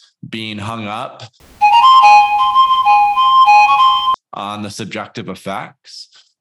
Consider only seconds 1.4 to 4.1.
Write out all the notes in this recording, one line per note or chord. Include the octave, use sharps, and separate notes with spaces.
G#5
A#5
C6
G#5
C6
C6
C6
G#5
C6
G#5
C#6
C6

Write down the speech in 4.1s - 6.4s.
on the subjective effects.